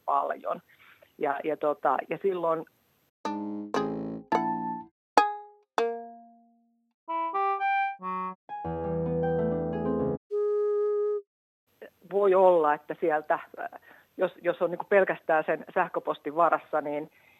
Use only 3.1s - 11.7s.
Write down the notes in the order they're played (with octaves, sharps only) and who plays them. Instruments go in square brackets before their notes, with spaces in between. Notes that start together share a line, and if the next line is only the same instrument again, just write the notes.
[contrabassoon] G#2 [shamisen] D4
[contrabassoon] A1 [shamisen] C4 G#4
[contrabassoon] A#1 [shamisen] E4 F#5 [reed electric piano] A5
[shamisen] G#4
A#3
[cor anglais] E4
G4
G5
F#3
[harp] G#5
E2
G3
B3
G5
A3
D4
G#4
C4
C#2
[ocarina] G#4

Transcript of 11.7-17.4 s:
voi olla, että sieltä, jos, jos on niin pelkästään sen sähköpostin varassa, niin,